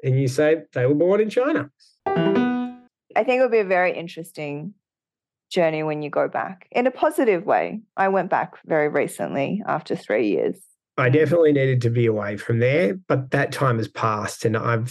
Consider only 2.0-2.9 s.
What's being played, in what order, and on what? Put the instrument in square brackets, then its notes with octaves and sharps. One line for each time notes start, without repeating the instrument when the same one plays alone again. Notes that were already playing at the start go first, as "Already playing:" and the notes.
[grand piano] G4
E3
G3
B3